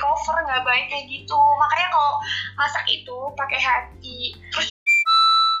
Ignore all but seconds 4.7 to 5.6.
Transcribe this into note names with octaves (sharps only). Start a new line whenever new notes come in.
D7
E6